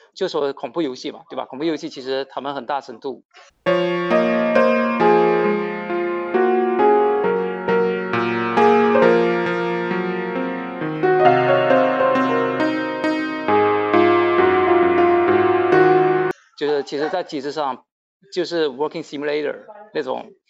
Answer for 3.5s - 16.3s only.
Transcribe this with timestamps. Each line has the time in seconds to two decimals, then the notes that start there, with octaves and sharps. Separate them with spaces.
3.66 F3 C#5
4.10 A#3 D#5
4.55 A#3 C5
5.00 F3 G#4
5.44 G#3
5.90 F4
6.34 A#3 F#4
6.79 C#4 G#4
7.24 F#3 A#4
7.68 F#3 A#4
8.13 A#2
8.57 A#3 G#4
8.95 C5
9.02 F3 A#4
9.46 F3
9.91 F#3
10.35 C4
10.81 D#3
11.03 F#4
11.20 D#5
11.25 C3 F5
11.48 C#5
11.70 C4 C5
12.00 C5
12.15 C4
12.29 A#4
12.60 D#4
13.04 D#4
13.48 G#2 G#4
13.93 G#2 F4
14.38 F#2 F#4
14.67 F4
14.82 F#2
14.98 F4
15.27 G#2 F#4
15.72 D#3 F#4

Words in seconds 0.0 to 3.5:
就说恐怖游戏嘛，对吧？恐怖游戏其实他们很大程度